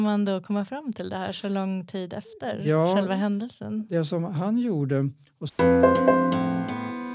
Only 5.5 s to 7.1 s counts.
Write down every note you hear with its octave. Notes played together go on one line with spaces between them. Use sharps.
F2 B4
C5
F2
C5
A2
B3